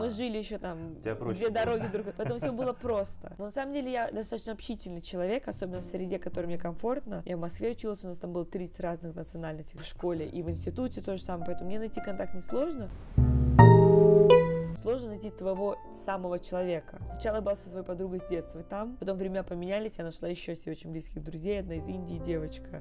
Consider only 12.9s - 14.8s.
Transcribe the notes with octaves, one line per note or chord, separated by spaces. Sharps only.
C#2 B2
A#2 E3 G#3 G4 G#4 A#5
B4